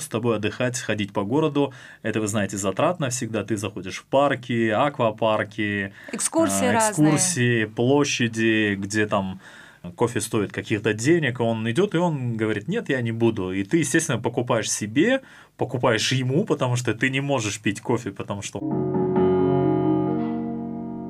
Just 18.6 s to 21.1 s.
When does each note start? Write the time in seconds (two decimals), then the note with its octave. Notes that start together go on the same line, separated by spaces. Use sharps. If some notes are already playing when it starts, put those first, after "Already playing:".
Already playing: C#3 D#4
18.71 F#2
18.94 F#2
19.16 F#2
19.39 C#3
19.61 D#4
19.84 D#4
20.07 A#3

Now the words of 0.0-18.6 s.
с тобой отдыхать, ходить по городу. Это, вы знаете, затратно всегда. Ты заходишь в парки, аквапарки, Экскурсии а, разные. экскурсии, площади, где там кофе стоит каких-то денег, он идет и он говорит, нет, я не буду. И ты, естественно, покупаешь себе, покупаешь ему, потому что ты не можешь пить кофе, потому что